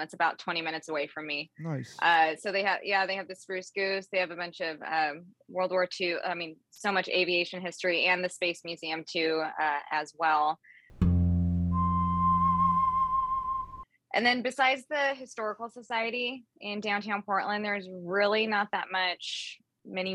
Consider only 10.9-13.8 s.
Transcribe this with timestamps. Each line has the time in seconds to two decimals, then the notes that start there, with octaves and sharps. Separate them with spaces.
11.02 F2
11.73 C6